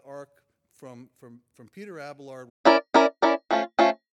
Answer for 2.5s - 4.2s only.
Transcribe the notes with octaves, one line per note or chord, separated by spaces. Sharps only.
C#4 E4 A#4 D5
C#4 E4 A#4 D5
C#4 E4 A#4 D5
F3 A3 C#4 F4
F3 A3 C#4 F4